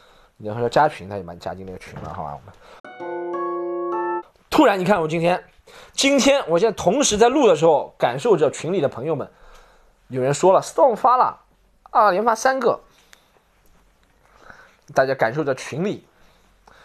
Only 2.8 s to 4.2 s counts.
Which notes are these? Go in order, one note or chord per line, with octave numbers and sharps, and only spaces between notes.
F#5
F3
C#5
A4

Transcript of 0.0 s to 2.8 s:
你和他说加群，他就把你加进那个群了，好吧？我们